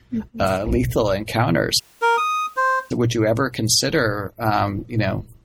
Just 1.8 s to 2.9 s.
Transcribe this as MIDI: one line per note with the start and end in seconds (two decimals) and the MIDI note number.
2.02 2.17 70
2.17 2.46 87
2.56 2.79 72